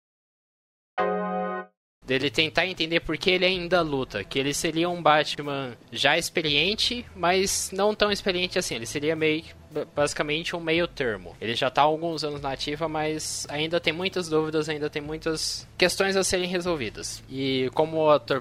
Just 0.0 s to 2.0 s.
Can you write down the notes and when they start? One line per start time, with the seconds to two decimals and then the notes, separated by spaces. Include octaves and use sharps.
0.98 F#3 G#4 C5 D#5 F#5